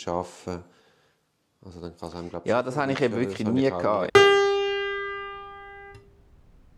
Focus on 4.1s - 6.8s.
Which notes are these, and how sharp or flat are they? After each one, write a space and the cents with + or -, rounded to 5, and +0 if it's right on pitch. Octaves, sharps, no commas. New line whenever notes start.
G4 +30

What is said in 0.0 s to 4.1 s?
Arbeiten. Also dann kann es einem, glaub, Ja, das habe ich eben wirklich nie gehabt